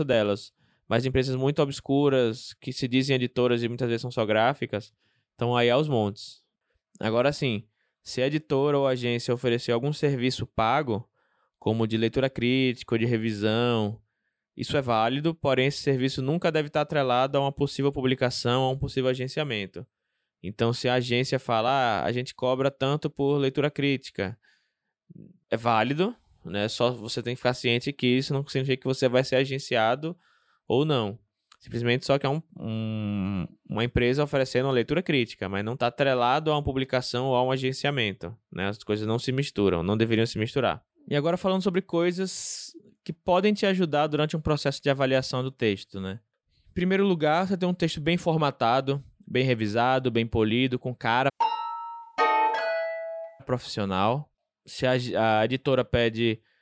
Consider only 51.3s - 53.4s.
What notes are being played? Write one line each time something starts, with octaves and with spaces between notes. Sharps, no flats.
A#5 E6
D#4 F#4 A4 A#4
E5 G#5 F#6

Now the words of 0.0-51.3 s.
delas. Mas empresas muito obscuras, que se dizem editoras e muitas vezes são só gráficas, estão aí aos montes. Agora sim, se a editora ou agência oferecer algum serviço pago, como de leitura crítica ou de revisão, isso é válido, porém esse serviço nunca deve estar atrelado a uma possível publicação, a um possível agenciamento. Então, se a agência falar, ah, a gente cobra tanto por leitura crítica, é válido, né? Só você tem que ficar ciente que isso não significa que você vai ser agenciado ou não. Simplesmente só que é um, um, uma empresa oferecendo uma leitura crítica, mas não está atrelado a uma publicação ou a um agenciamento. Né? As coisas não se misturam, não deveriam se misturar. E agora falando sobre coisas que podem te ajudar durante um processo de avaliação do texto, né? Em primeiro lugar, você tem um texto bem formatado, bem revisado, bem polido, com cara